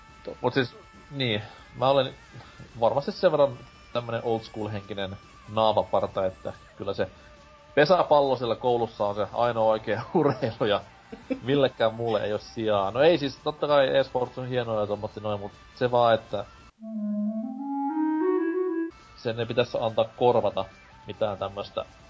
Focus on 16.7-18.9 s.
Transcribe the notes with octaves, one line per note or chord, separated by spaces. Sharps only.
A3
G#3
G#3
A3
C4
C#4
D#4
F#4
E4
F#4
E4